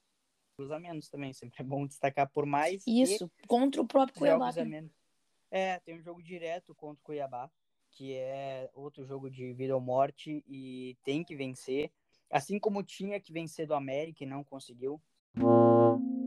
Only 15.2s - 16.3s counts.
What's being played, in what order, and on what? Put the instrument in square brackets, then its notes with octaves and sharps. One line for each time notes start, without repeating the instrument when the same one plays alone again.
[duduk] A#2 [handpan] A#3 C4